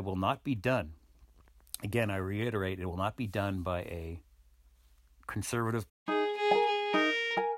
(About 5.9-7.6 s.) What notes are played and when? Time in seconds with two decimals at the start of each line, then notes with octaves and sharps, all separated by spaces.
6.08 D#4 G#4
6.37 G#4
6.51 A#4 G#5
6.66 G#4
6.93 D#4 A#4
7.37 A#4 G#5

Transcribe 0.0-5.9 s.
will not be done. Again, I reiterate, it will not be done by a conservative